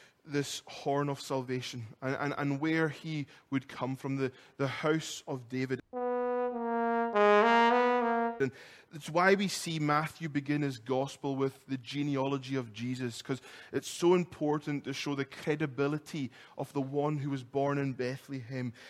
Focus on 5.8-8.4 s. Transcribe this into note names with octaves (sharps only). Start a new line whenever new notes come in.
B3
A#3
G#3
A#3
B3
A#3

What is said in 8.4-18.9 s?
And it's why we see Matthew begin his gospel with the genealogy of Jesus, because it's so important to show the credibility of the one who was born in Bethlehem,